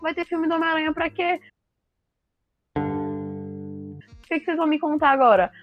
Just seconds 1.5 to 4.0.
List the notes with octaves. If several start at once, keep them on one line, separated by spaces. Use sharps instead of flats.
G2 D3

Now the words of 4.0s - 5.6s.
O que, que, vocês vão me contar agora?